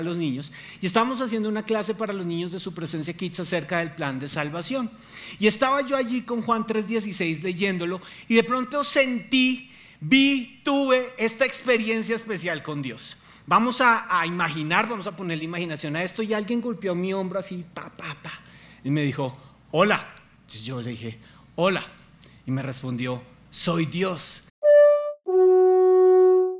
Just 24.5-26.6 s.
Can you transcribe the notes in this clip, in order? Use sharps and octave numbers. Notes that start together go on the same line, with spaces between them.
D5
F#4